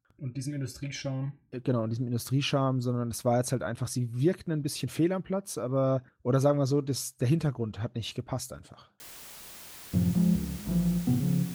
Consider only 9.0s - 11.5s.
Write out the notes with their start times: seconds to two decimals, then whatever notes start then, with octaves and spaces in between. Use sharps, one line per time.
9.93 F#2 A2 C3 F3
10.14 D1 F3 G#3
10.34 C#2
10.66 A#1 E3 F3
11.07 A2 C3 B3
11.20 C#3 F3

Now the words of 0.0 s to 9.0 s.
Und diesem Industriescharme. Äh, genau, und diesem Industriescharme, sondern es war jetzt halt einfach, sie wirkten ein bisschen fehl am Platz, aber, oder sagen wir so, das, der Hintergrund hat nicht gepasst einfach.